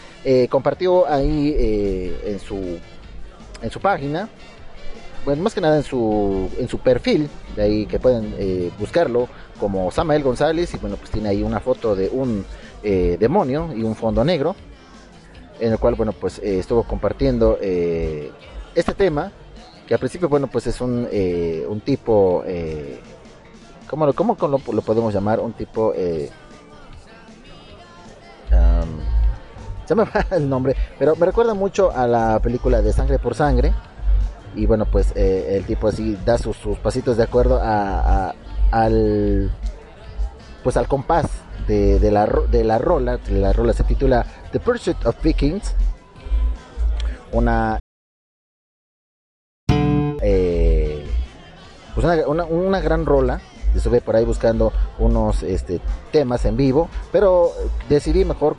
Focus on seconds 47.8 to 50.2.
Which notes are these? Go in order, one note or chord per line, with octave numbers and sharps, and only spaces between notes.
B1 D3 D4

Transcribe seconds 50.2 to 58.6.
eh, pues una, una- una gran rola. Estuve por ahí buscando unos este, temas en vivo, pero decidí mejor